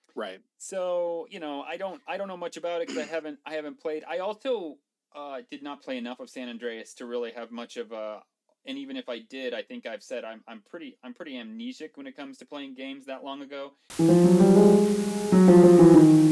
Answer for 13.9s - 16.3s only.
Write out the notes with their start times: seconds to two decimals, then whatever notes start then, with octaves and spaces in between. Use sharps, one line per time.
13.99 E3
14.08 F3
14.24 F#3
14.39 G3
14.55 G#3
15.32 F#3
15.48 F3
15.63 F3
15.79 E3
15.94 D#3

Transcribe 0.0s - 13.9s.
Right. so you know, I don't I don't know much about it because I haven't I haven't played. I also uh, did not play enough of San Andreas to really have much of a. And even if I did, I think I've said I'm I'm pretty I'm pretty amnesic when it comes to playing games that long ago.